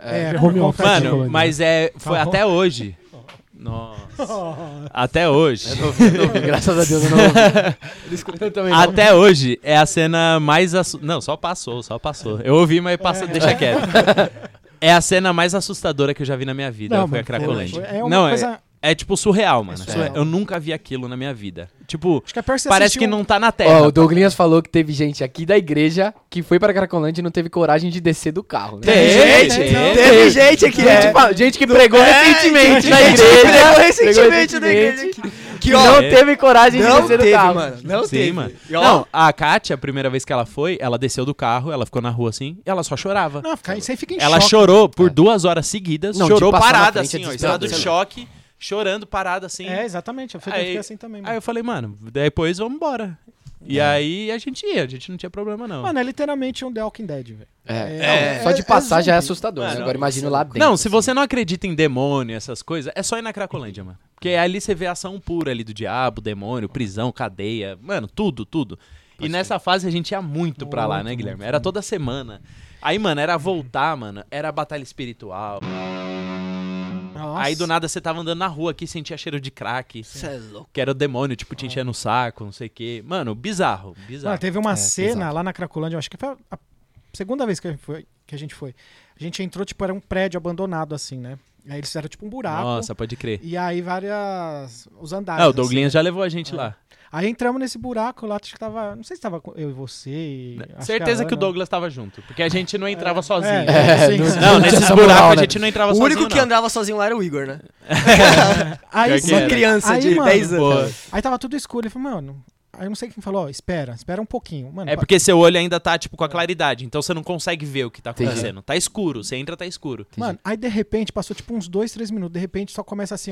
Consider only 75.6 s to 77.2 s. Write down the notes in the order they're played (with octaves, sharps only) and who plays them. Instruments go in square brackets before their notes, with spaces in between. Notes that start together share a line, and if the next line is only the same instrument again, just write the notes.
[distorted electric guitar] B1 F#2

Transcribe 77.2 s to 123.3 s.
Nossa. Aí do nada você tava andando na rua aqui, sentia cheiro de crack. Cê é louco. Que era o demônio, tipo, te enchendo o saco, não sei o quê. Mano, bizarro, bizarro. Mano, teve uma É, cena lá na Cracolândia, eu acho que foi a segunda vez que a, gente foi, que a gente foi. A gente entrou, tipo, era um prédio abandonado, assim, né? Aí eles fizeram, tipo, um buraco. Nossa, pode crer. E aí várias... Os andares, Ah, o assim, Douglinhas né? já levou a gente lá. Aí entramos nesse buraco lá, acho que tava... Não sei se tava eu e você e... acho Certeza a que o. Douglas tava junto. Porque a gente não entrava sozinho. É, É, sim, não- sim. Não, nesses buracos a né? gente não entrava O sozinho. único que não. andava sozinho lá era o Igor, né? Aí, que Uma criança Aí, de mano, 10 anos. Aí tava tudo escuro. Ele falou, mano... Aí eu não sei quem falou, ó, espera, espera um pouquinho. Mano, É porque seu olho ainda tá, tipo, com a claridade. Então você não consegue ver o que tá Entendi. acontecendo. Tá escuro. Você entra, tá escuro. Mano, aí de repente, passou tipo uns dois, três minutos, de repente só começa assim,